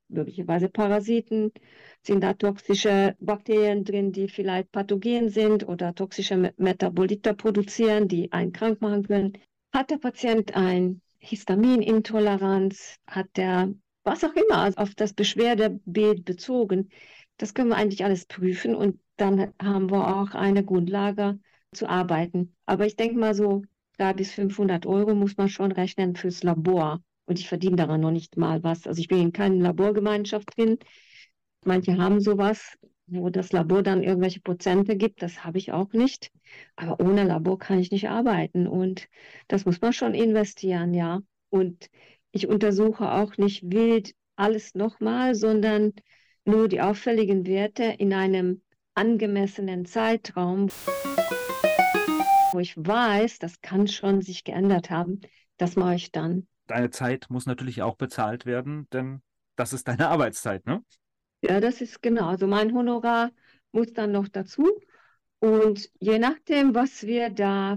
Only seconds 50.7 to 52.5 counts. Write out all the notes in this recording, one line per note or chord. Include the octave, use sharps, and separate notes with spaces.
C#5
C#4
E5
B4
C5
D#5
F#5
G#4
D#4
G5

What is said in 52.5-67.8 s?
wo ich weiß, das kann schon sich geändert haben, das mache ich dann. Deine Zeit muss natürlich auch bezahlt werden, denn das ist deine Arbeitszeit, ne? Ja, das ist genau. Also mein Honorar muss dann noch dazu. Und je nachdem, was wir da